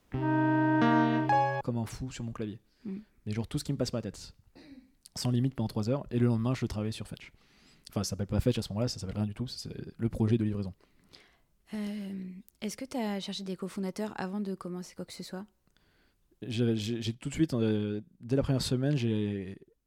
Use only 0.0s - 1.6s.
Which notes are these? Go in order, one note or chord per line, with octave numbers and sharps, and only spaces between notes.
C3 D#4
A#3
C#5 G#5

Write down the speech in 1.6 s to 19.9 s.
comme un fou sur mon clavier. Mm. Mais genre tout ce qui me passe par la tête sans limite pendant 3 heures et le lendemain je travaille sur Fetch. Enfin, ça s'appelle pas Fetch à ce moment-là, ça s'appelle rien du tout, c'est le projet de livraison. Est-ce que tu as cherché des cofondateurs avant de commencer quoi que ce soit? J'ai tout de suite, euh, dès la première semaine, j'ai